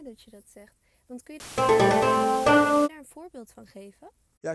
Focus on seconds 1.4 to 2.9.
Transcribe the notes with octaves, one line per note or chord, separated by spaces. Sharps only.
C4
A3
G3
A3
C4
D4